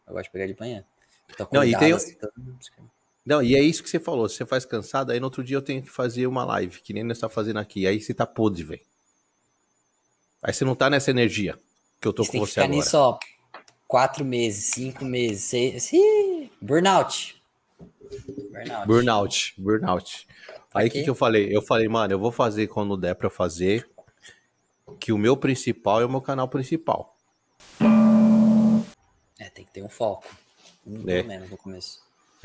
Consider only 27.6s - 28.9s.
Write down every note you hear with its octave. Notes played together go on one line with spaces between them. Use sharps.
C#2 F#2 A3 D5